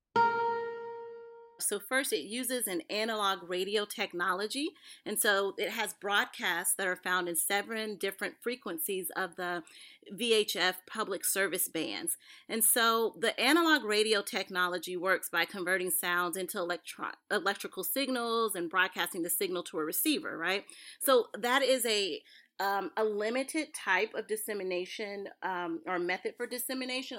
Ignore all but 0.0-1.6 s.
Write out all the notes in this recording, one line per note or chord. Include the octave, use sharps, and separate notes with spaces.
A#4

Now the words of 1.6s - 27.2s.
So first, it uses an analog radio technology, and so it has broadcasts that are found in seven different frequencies of the VHF public service bands. And so the analog radio technology works by converting sounds into electro- electrical signals and broadcasting the signal to a receiver, right? So that is a um, a limited type of dissemination um, or method for dissemination.